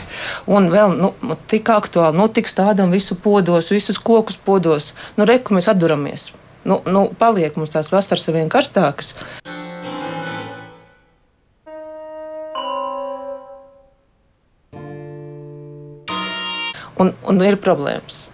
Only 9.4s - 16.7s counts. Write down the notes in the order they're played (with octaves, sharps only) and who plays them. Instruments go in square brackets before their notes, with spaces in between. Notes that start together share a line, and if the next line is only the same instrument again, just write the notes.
[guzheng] F3 D4 F#4 G4 A4
G2 G#3 A#3 C4 C#4 E4
A2 E3 G3 F4
A2 A#3 C#4 A4 B4 F#5
[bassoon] D#4
[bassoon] C4 [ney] C#5 [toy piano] B5 C6
[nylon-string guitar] D3 F4
[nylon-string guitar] F#3 B4 E5 [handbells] D#4 C6 D#6 [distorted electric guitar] A#4